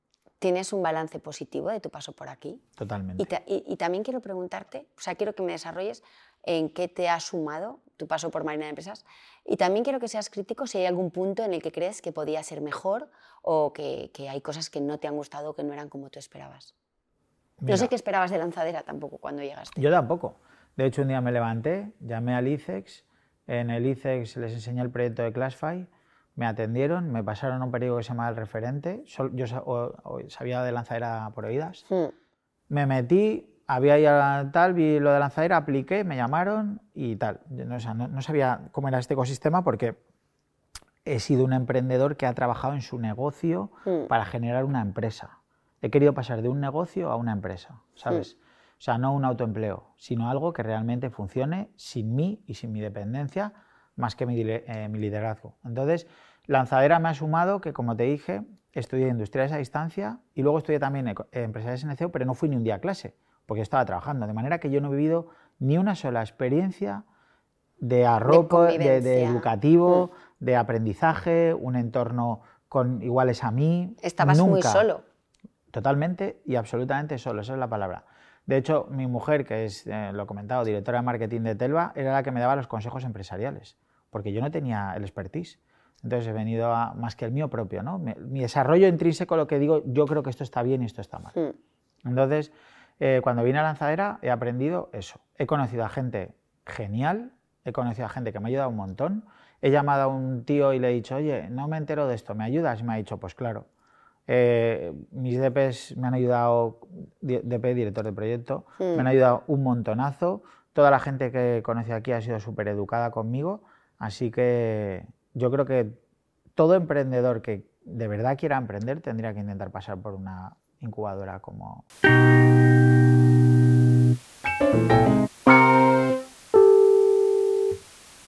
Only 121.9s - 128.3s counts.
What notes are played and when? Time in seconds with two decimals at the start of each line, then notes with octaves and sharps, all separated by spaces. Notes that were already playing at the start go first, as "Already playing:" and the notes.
122.04 B2 D#4 G4
124.44 G#5 G6 C#7 E7
124.60 C#4 D4 C5 C#5 E5
124.72 A#2 E3 A3
124.90 B1 A2 A4 G5 G#5 A#6
125.05 C3 G#3 D#4
125.47 C3 C4 A#4 F#5 F6 C#7
126.54 G4 A4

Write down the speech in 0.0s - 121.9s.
¿Tienes un balance positivo de tu paso por aquí? Totalmente. y, también quiero preguntarte, o sea, quiero que me desarrolles en qué te ha sumado tu paso por Marina de Empresas. Y también quiero que seas crítico si hay algún punto en el que crees que podía ser mejor o que, hay cosas que no te han gustado o que no eran como tú esperabas. no sé qué esperabas de lanzadera tampoco cuando llegaste. Yo tampoco. De hecho, un día me levanté, llamé al ICEX, en el ICEX les enseñé el proyecto de Classify, me atendieron, me pasaron a un periodo que se llamaba El Referente, yo sabía de lanzadera por oídas, hmm. me metí, había ya tal, vi lo de lanzadera, apliqué, me llamaron y tal. No, no, sabía cómo era este ecosistema porque he sido un emprendedor que ha trabajado en su negocio hmm. para generar una empresa. He querido pasar de un negocio a una empresa, ¿sabes? Hmm. O sea, no un autoempleo, sino algo que realmente funcione sin mí y sin mi dependencia, más que mi, eh, mi liderazgo. Entonces, Lanzadera me ha sumado que, como te dije, estudié industriales a distancia y luego estudié también empresariales en CEO, pero no fui ni un día a clase porque estaba trabajando. De manera que yo no he vivido ni una sola experiencia de arropo, de, educativo, mm. de aprendizaje, un entorno con iguales a mí. Estabas muy solo. Totalmente y absolutamente solo, esa es la palabra. De hecho, mi mujer, que es, eh, lo he comentado, directora de marketing de Telva, era la que me daba los consejos empresariales, porque yo no tenía el expertise. Entonces he venido a, más que el mío propio, ¿no? Mi, desarrollo intrínseco, lo que digo, yo creo que esto está bien y esto está mal. Mm. Entonces, eh, cuando vine a Lanzadera he aprendido eso. He conocido a gente genial, he conocido a gente que me ha ayudado un montón. He llamado a un tío y le he dicho, oye, no me entero de esto, ¿me ayudas? Y me ha dicho, pues claro. Eh, mis DPs me han ayudado, DP, director de proyecto, me han ayudado un montonazo. Toda la gente que he conocido aquí ha sido súper educada conmigo. Así que yo creo que todo emprendedor que de verdad quiera emprender tendría que intentar pasar por una incubadora como